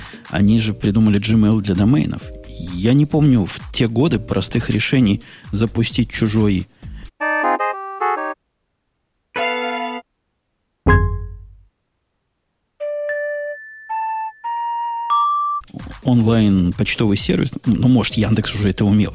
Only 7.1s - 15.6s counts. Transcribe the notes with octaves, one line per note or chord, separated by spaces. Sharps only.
D#4 D5 A5
C4 D#4 F4 G#4
G#4 C5 D#5
G4
F#4 G#4 A4
D#4 G4 C#5
B3 A4 B4 F5
G1 F2 G#4 C6 G#6
D5
A6
A5
A#5
D6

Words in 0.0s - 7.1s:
они же придумали Gmail для доменов. Я не помню в те годы простых решений запустить чужой